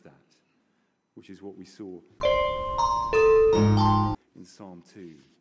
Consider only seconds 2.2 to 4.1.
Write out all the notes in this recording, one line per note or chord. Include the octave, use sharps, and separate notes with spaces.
C5 D5 C6
A#5 C6
A4 C6 D#6
G#2 F3 A#5
G5 A5 C6